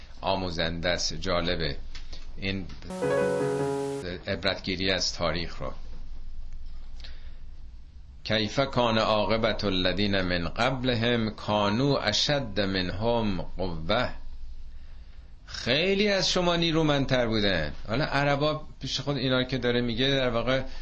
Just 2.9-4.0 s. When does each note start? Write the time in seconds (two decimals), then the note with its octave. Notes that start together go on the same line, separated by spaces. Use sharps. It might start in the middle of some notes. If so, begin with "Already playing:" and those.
Already playing: F#3
3.02 C#3 B4
3.10 C#5
3.17 F#3 B4
3.40 C#3
3.59 C#3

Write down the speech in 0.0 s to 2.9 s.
آموزنده است جالبه. این